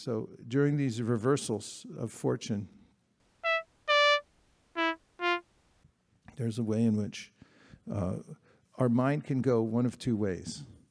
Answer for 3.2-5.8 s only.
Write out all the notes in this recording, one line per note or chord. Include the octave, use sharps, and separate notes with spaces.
E5
D5
E4
F4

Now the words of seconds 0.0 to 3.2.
So during these reversals of fortune,